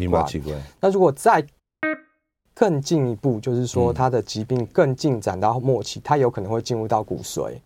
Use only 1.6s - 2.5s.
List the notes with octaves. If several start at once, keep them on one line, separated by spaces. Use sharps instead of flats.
D#4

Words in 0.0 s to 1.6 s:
淋巴器官。那如果再